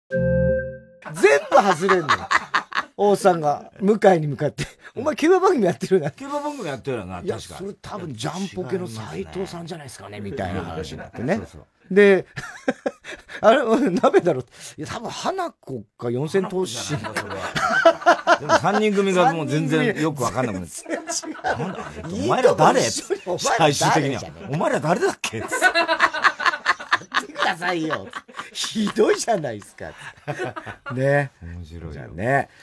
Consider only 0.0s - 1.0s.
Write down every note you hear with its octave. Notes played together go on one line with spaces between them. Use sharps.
D2 C3 F3 C5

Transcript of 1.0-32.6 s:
全部外れんの王さんが、向井に向かって、お前競馬番組やってるな。競馬番組やってるよな、確かに。それ多分ジャンポケの斎藤さんじゃないですかね、みたいな話になってね。そうそうで、あれ、鍋だろ。いや、多分、花子か四千頭身。でも三人組がもう全然よくわかんなくなって。お前ら誰？最終的には。お前ら誰だっけ？くださいよ。ひどいじゃないですか。ね。面白いよ。ね。